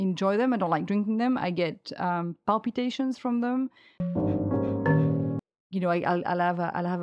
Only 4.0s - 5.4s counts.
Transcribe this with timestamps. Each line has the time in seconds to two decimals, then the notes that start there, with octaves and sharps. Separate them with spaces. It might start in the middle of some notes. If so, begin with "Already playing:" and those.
Already playing: F3
4.15 G#1 G2 D#3
4.51 G#2 G3 A#3 C#4
4.86 A#2 D#3 G3 C#4